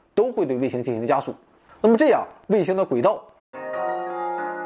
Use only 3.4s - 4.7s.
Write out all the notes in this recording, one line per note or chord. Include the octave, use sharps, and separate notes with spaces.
C3 D#3
F3 F#3 A#4 D#5
A#4
G#4 F5
G#3 D4